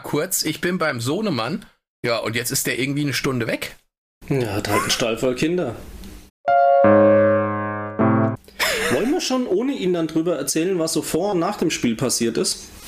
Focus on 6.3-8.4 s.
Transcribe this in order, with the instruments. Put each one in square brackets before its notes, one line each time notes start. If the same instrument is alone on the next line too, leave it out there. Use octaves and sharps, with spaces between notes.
[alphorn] C#5 [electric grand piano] F5
[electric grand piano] G#2
A2 C3 A3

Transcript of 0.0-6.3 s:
kurz, ich bin beim Sohnemann. Ja, und jetzt ist der irgendwie eine Stunde weg. Ja, hat halt einen Stall voll Kinder.